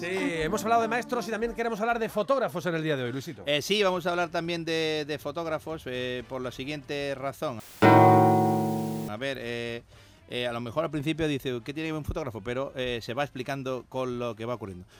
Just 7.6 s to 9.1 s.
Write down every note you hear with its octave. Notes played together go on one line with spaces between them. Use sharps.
A2 D#3 F#4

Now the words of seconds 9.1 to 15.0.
A ver, eh, Eh, a lo mejor al principio dice, ¿qué tiene que un fotógrafo? Pero eh, se va explicando con lo que va ocurriendo.